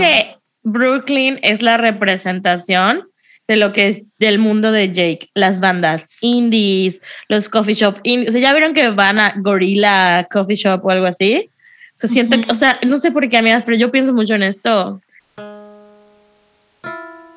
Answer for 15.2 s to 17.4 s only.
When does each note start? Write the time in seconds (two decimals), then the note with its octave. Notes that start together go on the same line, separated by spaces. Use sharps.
15.38 G#3
16.84 E4 F4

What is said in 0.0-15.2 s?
que Brooklyn es la representación de lo que es del mundo de Jake, las bandas indies, los coffee shop indies. O sea, ya vieron que van a Gorilla Coffee Shop o algo así. O sea, siento, que- o sea, no sé por qué, amigas, pero yo pienso mucho en esto. O